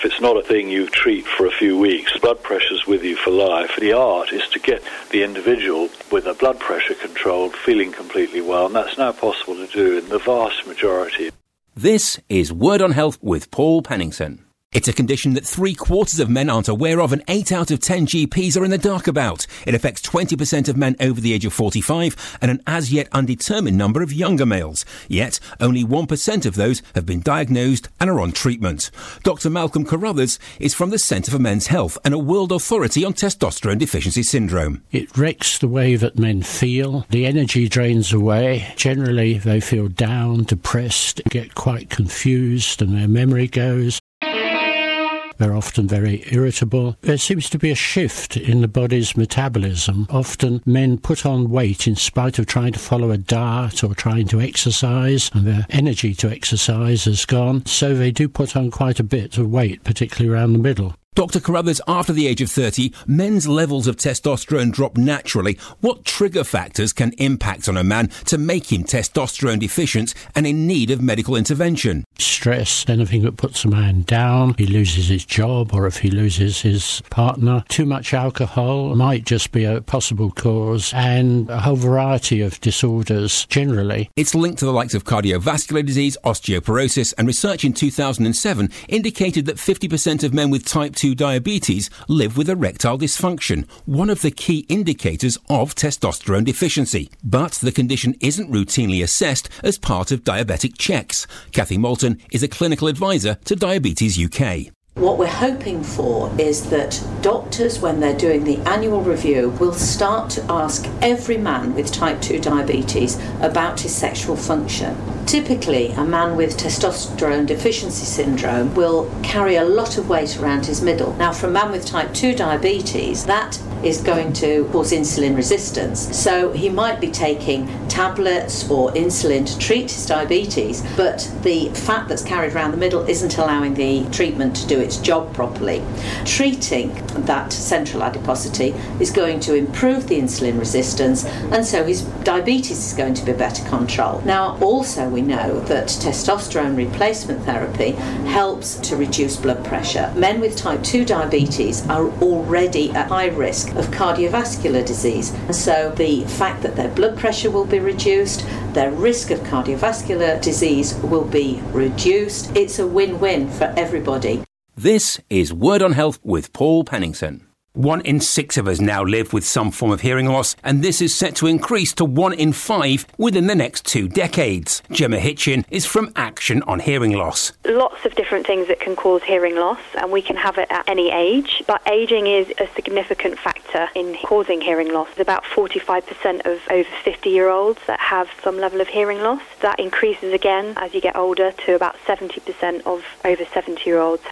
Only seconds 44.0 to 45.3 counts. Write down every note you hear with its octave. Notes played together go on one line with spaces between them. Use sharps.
D#4
A3
E4
D#4